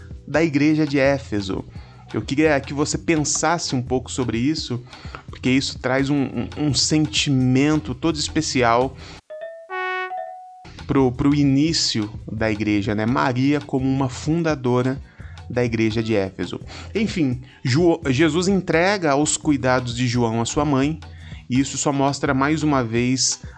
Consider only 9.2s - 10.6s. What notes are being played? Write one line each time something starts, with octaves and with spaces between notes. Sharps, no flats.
D#5
E5
F#4 G#5
F#5
E5
F#5